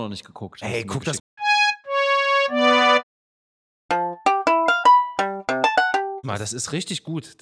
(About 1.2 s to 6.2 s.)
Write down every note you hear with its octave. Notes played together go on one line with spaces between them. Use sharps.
G#5
C#5
B3 D5
F3
G4
E4
F5
B5
G3
C3
A5
F#5
G4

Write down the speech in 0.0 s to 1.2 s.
noch nicht geguckt. Ey, guck das